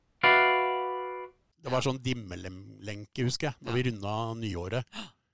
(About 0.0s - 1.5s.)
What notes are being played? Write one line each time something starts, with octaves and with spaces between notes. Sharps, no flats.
F#4 B4 D5 E5 F5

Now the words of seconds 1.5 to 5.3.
Det var sånn dimmelenke, husker jeg, når vi runda nyåret.